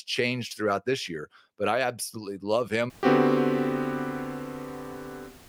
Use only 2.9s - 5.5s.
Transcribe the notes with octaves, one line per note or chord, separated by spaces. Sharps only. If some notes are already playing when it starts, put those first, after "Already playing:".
D3 B3 C4 F#4 G4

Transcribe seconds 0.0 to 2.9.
changed throughout this year, but I absolutely love him.